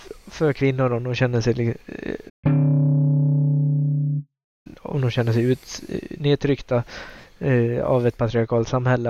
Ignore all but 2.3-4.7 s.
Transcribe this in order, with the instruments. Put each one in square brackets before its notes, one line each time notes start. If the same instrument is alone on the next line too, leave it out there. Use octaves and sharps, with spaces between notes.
[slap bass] D3 C4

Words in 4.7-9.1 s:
om de känner sig ut, eh, nedtryckta eh, av ett patriarkalt samhälle.